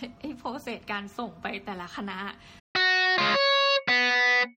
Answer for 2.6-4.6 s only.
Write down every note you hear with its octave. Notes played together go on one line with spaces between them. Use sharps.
F#4
G#3 F4
C#5
B3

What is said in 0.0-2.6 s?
ไอ้โปรเซสการส่งไปแต่ละคณะ